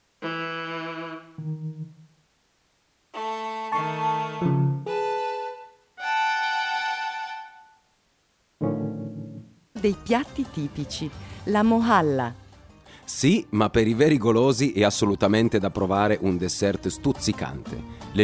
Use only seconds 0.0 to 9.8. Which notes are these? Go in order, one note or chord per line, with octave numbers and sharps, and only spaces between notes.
E3
D#3
A3
D#3 A3 A5 C#6
C#3 F3
G#4 B4 A5
F#5 G5 A5
A2 D3 D#3 F3 C#4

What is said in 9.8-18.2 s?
dei piatti tipici, la mohalla. Sì, ma per i veri golosi è assolutamente da provare un dessert stuzzicante, le